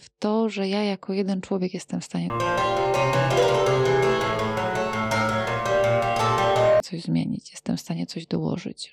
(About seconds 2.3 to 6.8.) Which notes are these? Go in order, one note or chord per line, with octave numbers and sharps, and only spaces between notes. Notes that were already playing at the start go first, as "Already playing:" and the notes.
Already playing: A#2
F3
G3 F4
C3
C3 C#4
E3
G3 F4
B4
A#4
C3
A4
C3 G#4
E3
A3 G#4
A2
A2
F#3
A3
A2
A2 A#4
F#3
A#2
G3
A#2
G3
G#4
A#2 A4
G3
A#2 D#5